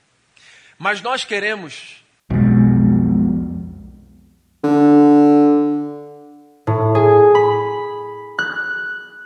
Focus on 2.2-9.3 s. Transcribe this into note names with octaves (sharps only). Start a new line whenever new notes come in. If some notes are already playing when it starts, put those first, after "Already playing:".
B1 F2 B2 G#3
D3
A2
G#4
B5
F#6